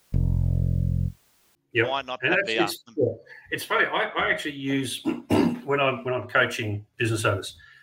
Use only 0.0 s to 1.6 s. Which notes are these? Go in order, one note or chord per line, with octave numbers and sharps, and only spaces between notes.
F1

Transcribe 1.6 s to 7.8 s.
Yep. Why not And that be us? it's, yeah. it's funny. I, I actually use when I'm when I'm coaching business owners.